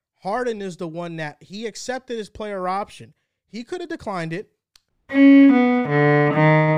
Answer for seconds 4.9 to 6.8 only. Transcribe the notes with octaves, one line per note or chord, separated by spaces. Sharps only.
C#4
B3
D3
D#3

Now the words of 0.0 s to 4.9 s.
Harden is the one that he accepted his player option. He could have declined it.